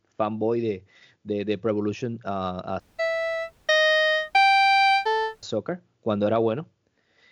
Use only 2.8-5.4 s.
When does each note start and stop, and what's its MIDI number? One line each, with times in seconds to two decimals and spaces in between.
2.99 3.44 76
3.69 4.21 75
4.35 4.98 79
5.06 5.27 69